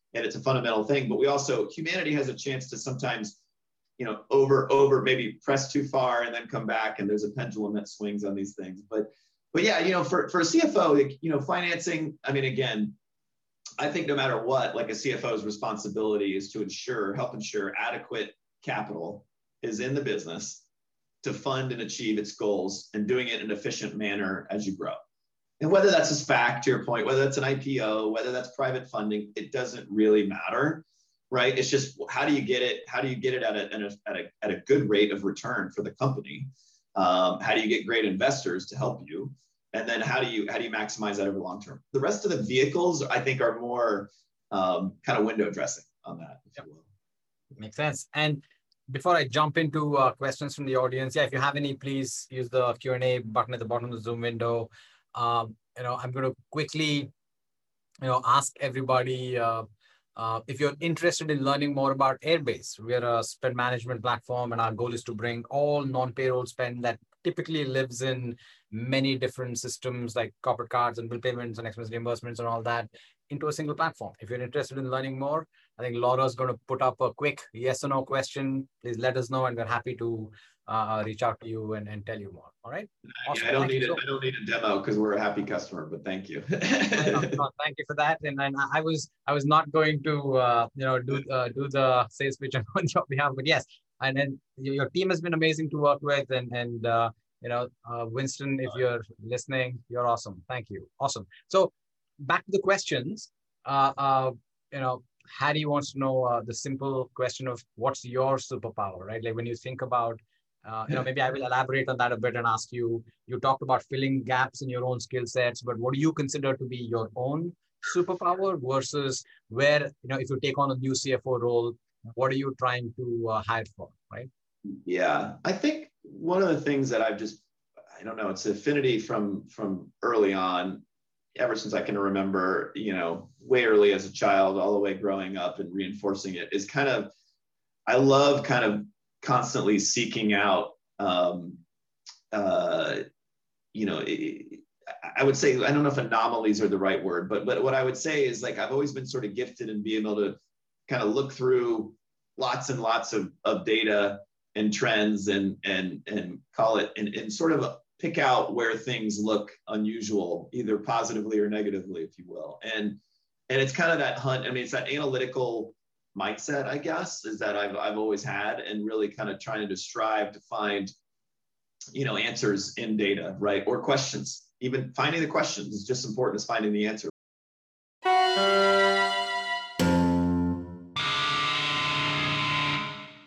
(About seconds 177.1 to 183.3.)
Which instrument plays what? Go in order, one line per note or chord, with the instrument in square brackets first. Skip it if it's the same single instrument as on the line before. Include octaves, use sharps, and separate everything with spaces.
[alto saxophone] F#4 [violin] F5 B5
[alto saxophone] G3
[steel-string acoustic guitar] F2
[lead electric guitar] D3 G#3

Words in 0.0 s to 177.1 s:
and it's a fundamental thing but we also humanity has a chance to sometimes you know over over maybe press too far and then come back and there's a pendulum that swings on these things. But but yeah you know for for a CFO you know financing I mean again I think no matter what, like a CFO's responsibility is to ensure, help ensure adequate capital is in the business to fund and achieve its goals and doing it in an efficient manner as you grow. And whether that's a SPAC, to your point, whether that's an IPO, whether that's private funding, it doesn't really matter, right? It's just how do you get it? How do you get it at a, at a, at a, at a good rate of return for the company? Um, how do you get great investors to help you? And then how do you how do you maximize that over long term? The rest of the vehicles i think are more um, kind of window dressing on that if you will. Makes sense. And before i jump into uh, questions from the audience yeah if you have any please use the q&a button at the bottom of the zoom window. Um, you know i'm going to quickly you know ask everybody uh, uh, if you're interested in learning more about Airbase, we are a spend management platform, and our goal is to bring all non-payroll spend that typically lives in many different systems like corporate cards and bill payments and expense reimbursements and all that into a single platform. If you're interested in learning more, I think Laura's going to put up a quick yes or no question. Please let us know, and we're happy to uh, reach out to you and, and tell you more. All right. Awesome. I don't thank need it. So I don't need a demo because we're a happy customer, but thank you. no, no, thank you for that. And, and I was I was not going to uh, you know do uh, do the sales pitch on your behalf, but yes. And then your team has been amazing to work with, and and uh, you know, uh, Winston, if you're listening, you're awesome. Thank you. Awesome. So back to the questions. Uh, uh, you know, Harry wants to know uh, the simple question of what's your superpower, right? Like when you think about, uh, you know, maybe I will elaborate on that a bit and ask you. You talked about filling gaps in your own skill sets, but what do you consider to be your own superpower versus where you know if you take on a new CFO role, what are you trying to uh, hire for, right? Yeah, I think one of the things that I've just I don't know, it's affinity from from early on, ever since I can remember, you know, way early as a child, all the way growing up and reinforcing it is kind of I love kind of constantly seeking out um uh you know I would say I don't know if anomalies are the right word, but but what I would say is like I've always been sort of gifted in being able to kind of look through lots and lots of, of data and trends and and and call it and, and sort of pick out where things look unusual either positively or negatively if you will. And and it's kind of that hunt i mean it's that analytical mindset i guess is that i've, I've always had and really kind of trying to strive to find you know answers in data right? Or questions. Even finding the questions is just as important as finding the answer.